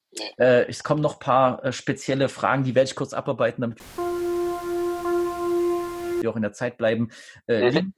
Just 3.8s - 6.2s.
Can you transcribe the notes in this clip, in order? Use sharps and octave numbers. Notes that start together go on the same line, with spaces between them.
F4
F4